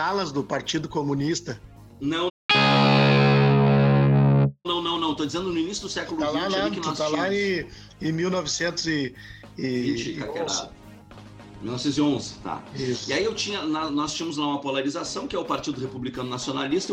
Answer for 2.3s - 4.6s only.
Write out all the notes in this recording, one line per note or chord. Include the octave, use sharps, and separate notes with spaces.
C#2 G#4